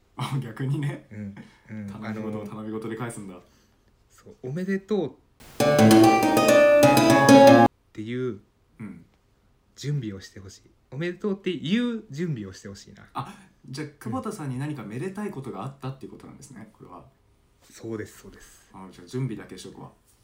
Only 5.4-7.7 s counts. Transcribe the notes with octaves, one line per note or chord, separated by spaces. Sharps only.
D3
A2
A2
G4
D#4
D#5
D4
C#3
E4
C#3
C#4
A#2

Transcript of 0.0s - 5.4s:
あ逆にね。うんうん。あ頼み事をの頼み事で返すんだ。そうおめでとうっ